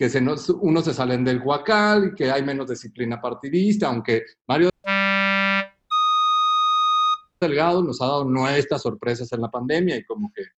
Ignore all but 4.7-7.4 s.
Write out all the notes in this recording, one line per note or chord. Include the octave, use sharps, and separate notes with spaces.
G3
D#6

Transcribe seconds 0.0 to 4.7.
que se nos, unos se salen del huacal, que hay menos disciplina partidista, aunque Mario